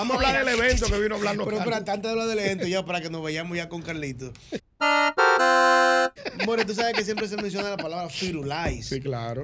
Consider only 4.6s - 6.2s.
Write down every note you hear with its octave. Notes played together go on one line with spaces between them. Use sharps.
D4 D#5 A#5 F6
F#4 G4 A4 A#4 C5 F6
C4 F4 C5 E6 F#6